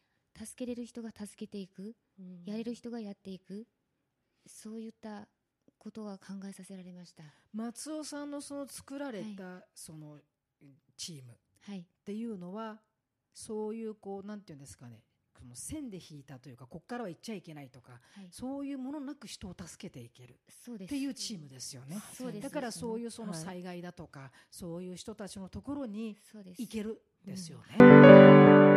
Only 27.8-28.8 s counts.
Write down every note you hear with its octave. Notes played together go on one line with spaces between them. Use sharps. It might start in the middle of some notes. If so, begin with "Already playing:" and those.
Already playing: D3 G3 B3 B4
D3
C#5
G3 D5
D3
D3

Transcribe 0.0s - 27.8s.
助けれる人が助けていくやれる人がやっていく。そういったことは考えさせられました。松尾さんのその作られたそのチーム。っていうのは、そういうこうなんていうんですかね。その線で引いたというかここからは行っちゃいけないとか、はい、そういうものなく人を助けていける。っていうチームですよね。だからそういうその災害だとか、はい、そういう人たちのところに行けるですよね、うん。